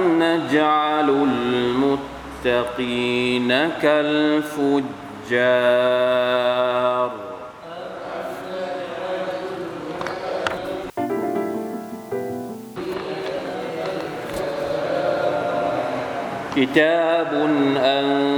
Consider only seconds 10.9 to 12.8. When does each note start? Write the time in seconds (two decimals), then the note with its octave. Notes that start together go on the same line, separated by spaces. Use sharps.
10.97 B2 D4 F4
11.09 E4 G4
11.16 A3
11.22 D4 F4
11.35 A3 E4 G4
11.54 A3
11.73 A3
11.92 A3
12.11 B2 G4 B4
12.29 B2
12.49 A3